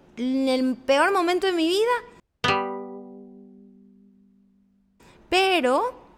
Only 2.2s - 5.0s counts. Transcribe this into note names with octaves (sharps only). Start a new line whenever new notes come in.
G3 B3